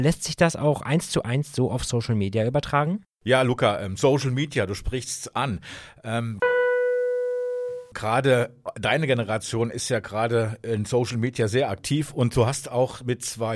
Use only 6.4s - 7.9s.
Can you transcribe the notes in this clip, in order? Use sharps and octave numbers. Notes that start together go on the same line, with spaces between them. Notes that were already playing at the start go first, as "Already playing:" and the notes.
B4